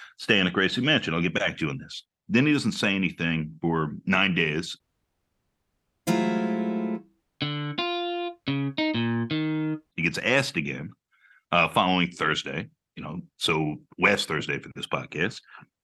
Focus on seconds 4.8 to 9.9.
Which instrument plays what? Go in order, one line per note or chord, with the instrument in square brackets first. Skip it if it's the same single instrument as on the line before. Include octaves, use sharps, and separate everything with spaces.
[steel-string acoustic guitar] F#3 G#3 A3 E4 F4 C5
[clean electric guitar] D3
F4
C#3
D#4
A#2
D#3